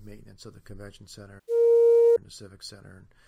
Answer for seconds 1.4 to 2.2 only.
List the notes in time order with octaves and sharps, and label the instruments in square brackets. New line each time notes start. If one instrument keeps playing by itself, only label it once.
[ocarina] A#4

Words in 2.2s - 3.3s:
and the civic center and